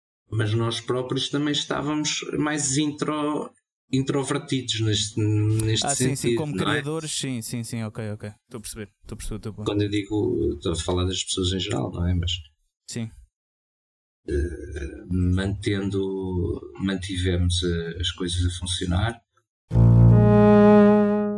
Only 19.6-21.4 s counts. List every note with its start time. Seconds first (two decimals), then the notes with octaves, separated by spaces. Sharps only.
19.72 A#1
20.13 G#3